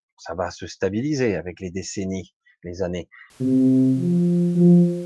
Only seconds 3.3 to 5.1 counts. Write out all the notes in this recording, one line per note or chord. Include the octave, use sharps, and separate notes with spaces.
C3
F3
F3